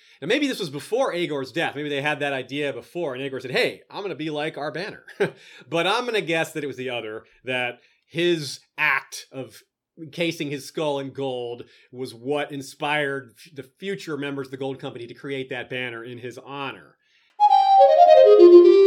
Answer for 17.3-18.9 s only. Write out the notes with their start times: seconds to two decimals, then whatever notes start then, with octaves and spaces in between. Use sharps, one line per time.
17.40 G#5
17.49 G5
17.79 C#5
17.87 D#5
17.97 F5
18.07 D#5
18.16 C5
18.25 G#4
18.38 F4
18.50 F4
18.63 G4